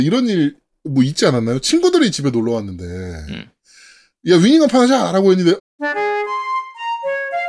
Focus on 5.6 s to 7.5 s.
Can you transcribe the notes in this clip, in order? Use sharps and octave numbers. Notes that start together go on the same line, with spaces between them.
D4
G#4
C6
A#5
C#5
F5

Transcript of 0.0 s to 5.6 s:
이런 일뭐 있지 않았나요? 친구들이 집에 놀러 왔는데 야 위닝업 하자라고 했는데